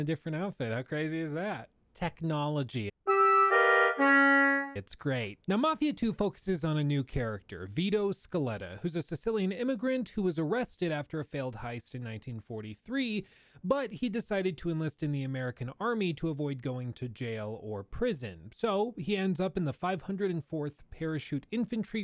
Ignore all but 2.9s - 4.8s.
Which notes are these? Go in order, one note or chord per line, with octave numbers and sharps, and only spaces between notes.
G4 E6
G4 A#4 B4 D5 D#5 F5
C#4